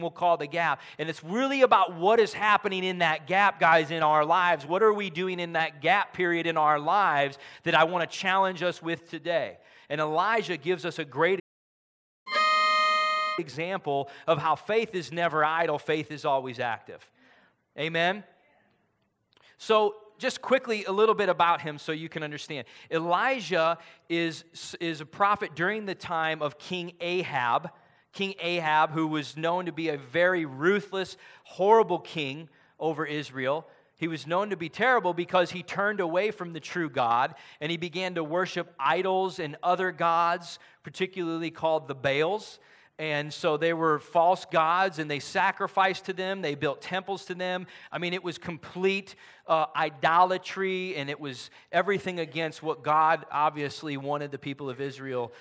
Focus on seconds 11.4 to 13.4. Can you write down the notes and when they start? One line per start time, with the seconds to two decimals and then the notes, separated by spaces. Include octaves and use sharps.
12.28 D#5 C6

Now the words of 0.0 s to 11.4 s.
we'll call the gap. And it's really about what is happening in that gap, guys, in our lives. What are we doing in that gap period in our lives that I want to challenge us with today? And Elijah gives us a great